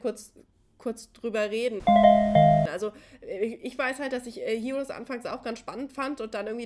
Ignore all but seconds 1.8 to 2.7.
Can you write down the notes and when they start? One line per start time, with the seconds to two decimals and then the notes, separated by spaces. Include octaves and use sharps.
1.87 G#3 F5
1.96 E5
2.03 D#5 F5
2.35 D#3 D#5 F5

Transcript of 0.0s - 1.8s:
kurz kurz drüber reden.